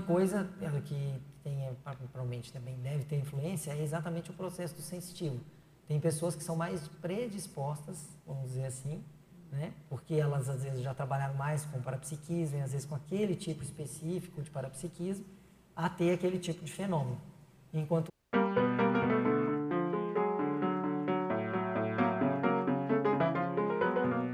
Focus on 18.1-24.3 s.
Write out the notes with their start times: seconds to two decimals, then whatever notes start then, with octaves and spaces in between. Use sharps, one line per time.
18.33 G3 A#3 A#4
18.56 B2 B3 B4
18.79 G3 A#3 A#4
18.94 A#3 A#4
19.02 B2
19.10 A3 A4
19.25 D3 A3 A4
19.48 D3
19.71 F3
19.93 G#3
20.15 F#3 G#3 G#4
20.39 D3
20.62 F#3
20.84 D3
21.08 F#3
21.30 A2
21.53 F#3
21.76 A2
21.98 F#3 A#3 A#4
22.21 C#3
22.43 F#3 A#3 A#4
22.67 C#3
22.89 C#3 A3 A4
23.05 G#3 G#4
23.13 C#3
23.20 E3 E4
23.35 F3 F4
23.57 G#3
23.70 A#4
23.81 F#3 B3 B4
23.96 B3 B4
24.04 B2
24.11 A#3 A#4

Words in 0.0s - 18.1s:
coisa que tem, provavelmente também deve ter influência é exatamente o processo do sensitivo. Tem pessoas que são mais predispostas, vamos dizer assim, né? porque elas às vezes já trabalharam mais com parapsiquismo, e às vezes com aquele tipo específico de parapsiquismo, a ter aquele tipo de fenômeno, enquanto